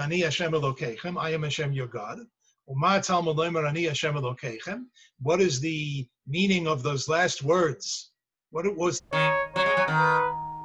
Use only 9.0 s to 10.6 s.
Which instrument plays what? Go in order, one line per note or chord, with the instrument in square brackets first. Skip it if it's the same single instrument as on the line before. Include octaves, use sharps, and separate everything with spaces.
[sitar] D#3 [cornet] C#5
[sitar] F#3 [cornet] C#5
[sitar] G#3
F#3
D#3
[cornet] B4